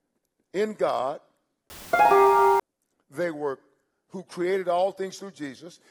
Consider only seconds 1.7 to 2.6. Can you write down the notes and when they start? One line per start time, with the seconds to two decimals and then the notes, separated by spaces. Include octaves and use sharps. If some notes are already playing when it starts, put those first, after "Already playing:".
1.93 F5
1.99 G#5
2.05 A#5
2.11 G4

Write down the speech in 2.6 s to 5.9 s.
They were who created all things through Jesus.